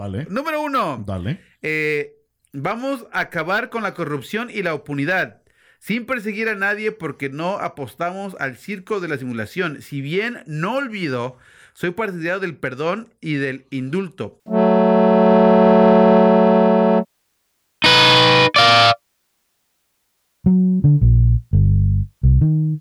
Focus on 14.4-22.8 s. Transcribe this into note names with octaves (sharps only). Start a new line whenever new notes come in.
F#3 A3
D#4 B4
D5 F5
F#3
D3
A#1
G1
C2
D#3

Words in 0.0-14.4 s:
Vale. Número uno. Dale. Eh, Vamos a acabar con la corrupción y la impunidad. Sin perseguir a nadie porque no apostamos al circo de la simulación. Si bien no olvido, soy partidario del perdón y del indulto.